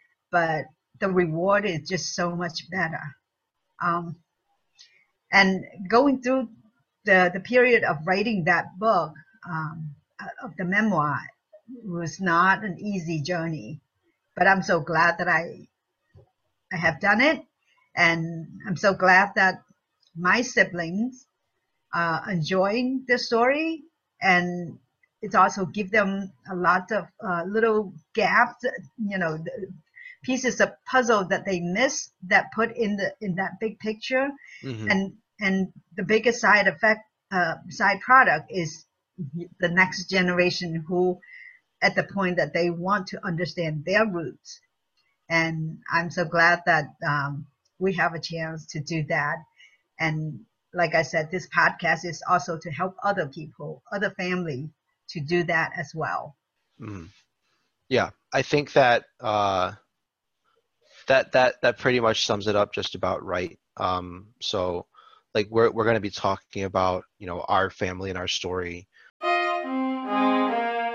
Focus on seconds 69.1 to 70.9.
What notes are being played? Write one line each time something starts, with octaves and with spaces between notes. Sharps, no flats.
F4 D#5
C4
G#3 C4
A#3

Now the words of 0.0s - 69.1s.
but the reward is just so much better. Um, and going through the the period of writing that book um, of the memoir was not an easy journey, but I'm so glad that I I have done it, and I'm so glad that my siblings are enjoying the story, and it's also give them a lot of uh, little gaps, you know, pieces of puzzle that they miss that put in the in that big picture, mm-hmm. and and the biggest side effect uh, side product is the next generation who at the point that they want to understand their roots. And I'm so glad that um, we have a chance to do that. And like I said, this podcast is also to help other people, other family to do that as well. Mm. Yeah, I think that uh, that that that pretty much sums it up just about right. Um, so, like we're we're going to be talking about you know our family and our story